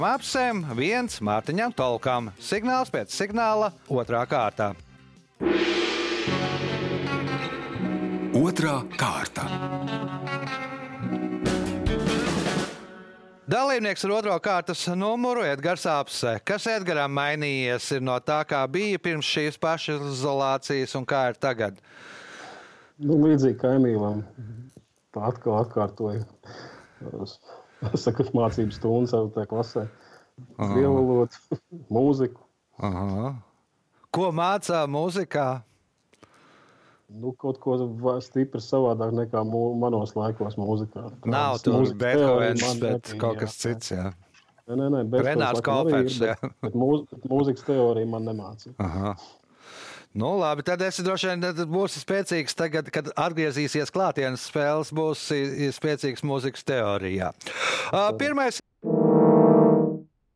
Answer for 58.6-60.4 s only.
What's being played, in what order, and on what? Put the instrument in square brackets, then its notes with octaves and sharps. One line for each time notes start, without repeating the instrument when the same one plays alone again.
[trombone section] D#3 E3 G3 A3 A#3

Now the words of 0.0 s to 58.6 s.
Apsem, viens Mārtiņam Tolkam. Signāls pēc signāla otrā kārtā. Otra kārta. Dalībnieks ar otro kārtas numuru Edgars Apse. Kas Edgaram mainījies ir no tā, kā bija pirms šīs pašizolācijas un kā ir tagad? Nu, līdzīgi kā Emīlam. Tā atkal atkārtoja. Saku, mācības stundu savā klasē. Dievu valodu, mūziku. Aha. Ko mācā mūzikā? Nu, kaut ko stipri savādāk nekā mū, manos laikos mūzikā. Nav Kādas tur Beethovens, bet nebija, kaut jā. kas cits. Jā. Nē, nē, nē Renārs Kaufers, jā. Bet, bet mūz, bet mūzikas teorija man nemācīja. Aha. Nu, labi, tad es droši vien būšu spēcīgs. Tagad, kad atgriezīsies klātienes spēles, būs spēcīgs mūzikas teorijā. Pirmais